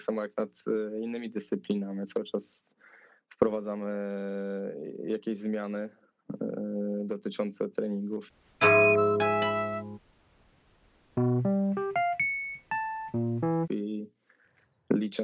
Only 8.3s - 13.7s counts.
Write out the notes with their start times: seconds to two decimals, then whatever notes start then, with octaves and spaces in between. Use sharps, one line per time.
8.61 G#2 F3 E4 D#7
8.97 E6
9.20 E5 G#5
9.42 B5
11.17 B2
11.45 G3
11.77 G4
11.96 F5
12.20 C#7
12.71 A5
13.14 A#2
13.43 E3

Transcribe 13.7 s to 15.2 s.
i liczę